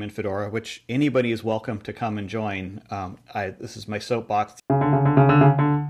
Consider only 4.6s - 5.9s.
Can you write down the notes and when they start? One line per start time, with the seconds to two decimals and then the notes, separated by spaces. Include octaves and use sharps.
4.70 C#3
4.81 D3
4.93 C#3
5.05 D3
5.17 C#3
5.29 D3
5.41 C#3
5.59 D3